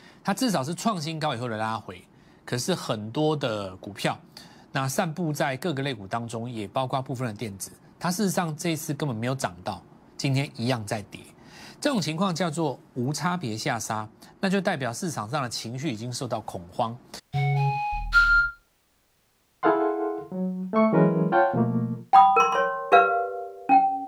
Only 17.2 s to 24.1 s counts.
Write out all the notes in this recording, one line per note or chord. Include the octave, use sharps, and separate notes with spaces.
C#3 F#5
G#5
D#1
F6
E4 G#4 A4 F5 F#5 C6
F#3
A3 E5 C#6
E3 F#3 G#3 C#4 A#4 B4
F4 C#5 F#5 G5 A5
B2 F3 A3 A#3
G5 B5 D#6
A#4 C6
C#5 C6
G4 A#4 B4 D5 F5
C#4 G5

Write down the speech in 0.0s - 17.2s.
它至少是创新高以后的拉回。可是很多的股票，那散布在各个类股当中，也包括部分的电子，它事实上这次根本没有涨到，今天一样在跌。这种情况叫做无差别下杀，那就代表市场上的情绪已经受到恐慌。